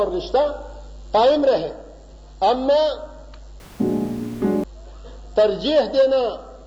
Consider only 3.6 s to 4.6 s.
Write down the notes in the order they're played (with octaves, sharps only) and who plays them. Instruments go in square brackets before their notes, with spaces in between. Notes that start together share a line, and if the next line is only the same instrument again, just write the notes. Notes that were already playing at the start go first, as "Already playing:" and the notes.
[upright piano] A#2 [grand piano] D3 F3 G#3 D4 F#4
[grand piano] F#3 D4 F#4 D5 [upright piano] G#3